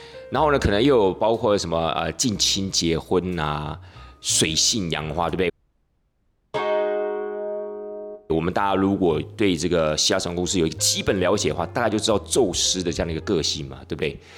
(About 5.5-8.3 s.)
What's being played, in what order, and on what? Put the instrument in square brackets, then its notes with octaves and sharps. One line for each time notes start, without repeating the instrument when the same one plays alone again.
[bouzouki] G#3 D#4 E4 F#4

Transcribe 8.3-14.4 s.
我们大家如果对这个希腊神公司有一个基本了解的话，大概就知道宙斯的这样的一个个性嘛，对不对？